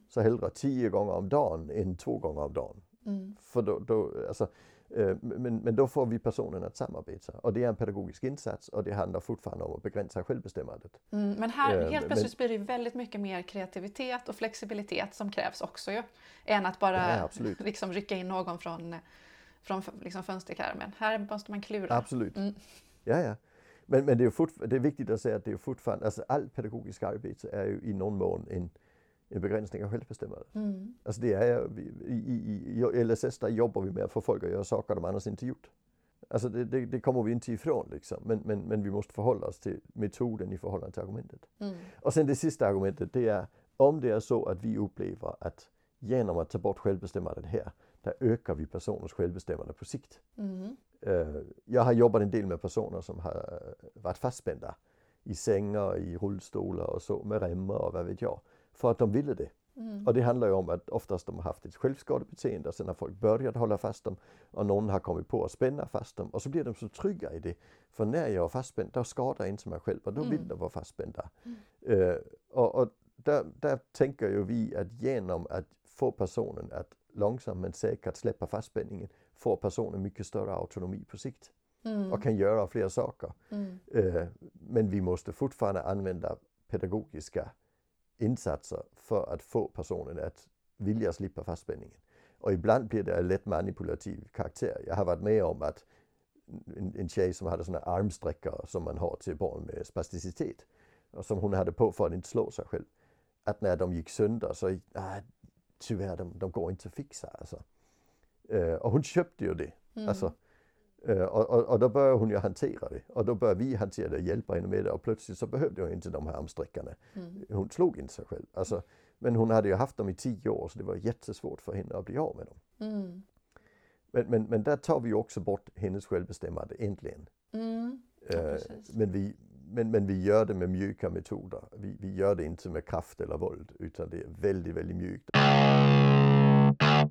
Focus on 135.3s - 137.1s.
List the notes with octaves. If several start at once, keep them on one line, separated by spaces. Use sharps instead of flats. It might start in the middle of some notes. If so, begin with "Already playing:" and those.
C#2
D2